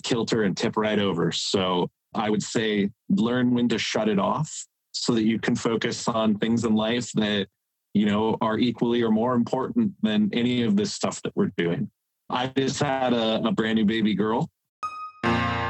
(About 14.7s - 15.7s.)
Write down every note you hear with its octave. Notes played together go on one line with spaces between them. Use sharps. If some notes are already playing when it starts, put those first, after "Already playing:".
D#6
F2 A#2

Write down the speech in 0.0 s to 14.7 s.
kilter and tip right over. So I would say learn when to shut it off so that you can focus on things in life that, you know, are equally or more important than any of this stuff that we're doing. I just had a, a brand new baby girl.